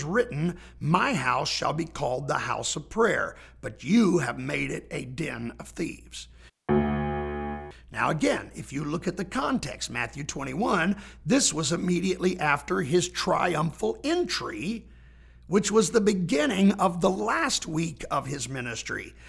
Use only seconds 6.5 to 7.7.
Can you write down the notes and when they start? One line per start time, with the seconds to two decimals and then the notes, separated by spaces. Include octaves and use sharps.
6.69 D2